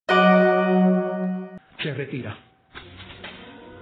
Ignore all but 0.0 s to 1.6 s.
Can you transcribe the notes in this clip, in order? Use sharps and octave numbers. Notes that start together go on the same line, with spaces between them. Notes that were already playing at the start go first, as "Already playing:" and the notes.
F#3 D#5 F#5 D6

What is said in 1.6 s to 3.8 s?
se retira.